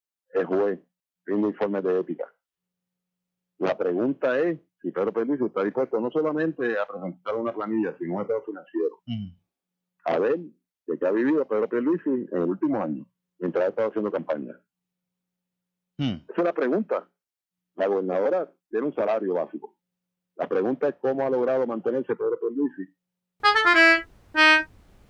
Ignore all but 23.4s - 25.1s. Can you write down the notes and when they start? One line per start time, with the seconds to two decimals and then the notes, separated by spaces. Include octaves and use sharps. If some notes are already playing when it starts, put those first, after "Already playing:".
23.44 G#4
23.55 A4
23.65 F4
23.75 E4
24.36 D#4